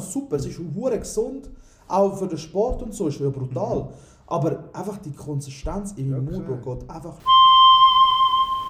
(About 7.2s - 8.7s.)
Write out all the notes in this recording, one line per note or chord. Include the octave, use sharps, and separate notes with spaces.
C6